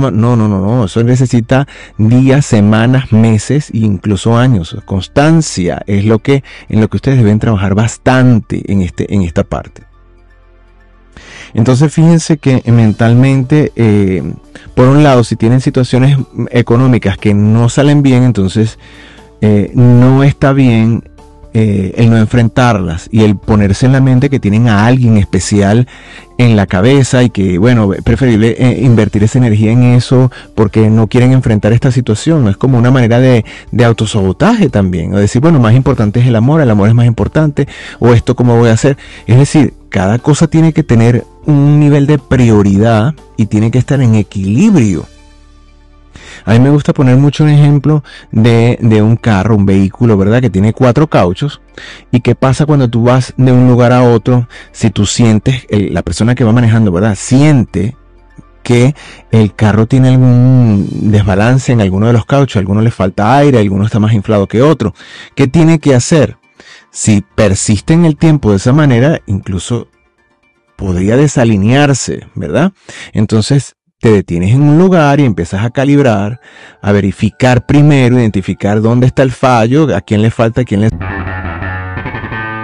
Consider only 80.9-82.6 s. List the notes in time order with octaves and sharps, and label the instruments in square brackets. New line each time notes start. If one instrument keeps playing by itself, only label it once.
[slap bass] E2
F#2
G2
E2
F#2
E2
F#2
A2
B2
A2
G2
A2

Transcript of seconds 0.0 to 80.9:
No, no, no, no. Eso necesita días, semanas, meses e incluso años. Constancia es lo que, en lo que ustedes deben trabajar bastante en, este, en esta parte. Entonces fíjense que mentalmente, eh, por un lado, si tienen situaciones económicas que no salen bien, entonces eh, no está bien eh, el no enfrentarlas y el ponerse en la mente que tienen a alguien especial en la cabeza y que, bueno, preferible eh, invertir esa energía en eso porque no quieren enfrentar esta situación. Es como una manera de, de autosabotaje también. O decir, bueno, más importante es el amor, el amor es más importante, o esto cómo voy a hacer. Es decir, cada cosa tiene que tener un nivel de prioridad y tiene que estar en equilibrio. A mí me gusta poner mucho un ejemplo de, un carro, un vehículo, ¿verdad? Que tiene cuatro cauchos. ¿Y qué pasa cuando tú vas de un lugar a otro? Si tú sientes, la persona que va manejando, ¿verdad? Siente que el carro tiene algún desbalance en alguno de los cauchos, a alguno le falta aire, alguno está más inflado que otro. ¿Qué tiene que hacer? Si persiste en el tiempo de esa manera, incluso podría desalinearse, ¿verdad? Entonces, te detienes en un lugar y empiezas a calibrar, a verificar primero, identificar dónde está el fallo, a quién le falta, a quién le